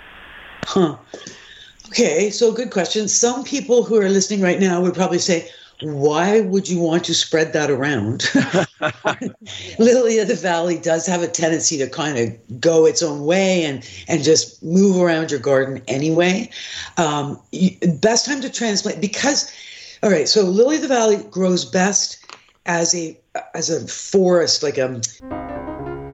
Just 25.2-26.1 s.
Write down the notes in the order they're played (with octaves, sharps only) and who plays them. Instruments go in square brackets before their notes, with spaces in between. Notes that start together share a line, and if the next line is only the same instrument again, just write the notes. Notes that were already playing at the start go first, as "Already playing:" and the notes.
Already playing: [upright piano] C4
C#2 D#4
D4
C#2
D#4
C#3
F4